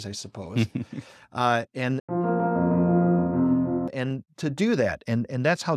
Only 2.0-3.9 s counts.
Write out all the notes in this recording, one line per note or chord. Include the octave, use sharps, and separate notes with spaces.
F3
A#3
A#3
F2
F2
F3
F3
F2
C3
C3
F3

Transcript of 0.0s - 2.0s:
i suppose. Uh, and